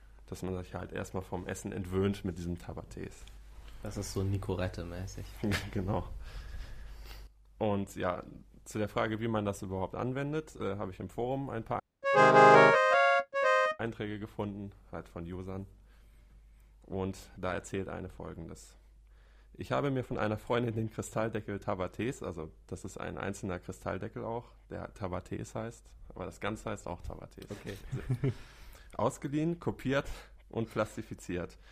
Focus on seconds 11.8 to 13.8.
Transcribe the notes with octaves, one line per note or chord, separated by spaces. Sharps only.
C#5
C3 D#3 G#3 G#4 C5
G#4 C5
A#4 C#5
C5 D#5
C#5 F5
C#5
C5 D#5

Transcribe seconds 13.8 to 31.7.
Einträge gefunden, halt von Usern. Und da erzählt eine folgendes. Ich habe mir von einer Freundin den Kristalldeckel Tabates, also das ist ein einzelner Kristalldeckel auch, der Tabates heißt, aber das Ganze heißt auch Tabates. Okay. Ausgeliehen, kopiert und plastifiziert.